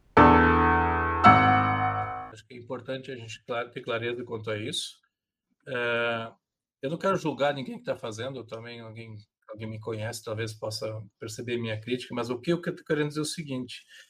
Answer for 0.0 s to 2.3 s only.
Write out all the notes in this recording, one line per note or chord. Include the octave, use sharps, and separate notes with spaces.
E2 D4 A4
G#1 F#5 E6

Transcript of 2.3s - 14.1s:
Acho que é importante a gente ter clareza quanto a isso. Uh, eu não quero julgar ninguém que está fazendo, também alguém, alguém me conhece, talvez possa perceber minha crítica, mas o que eu estou querendo dizer é o seguinte: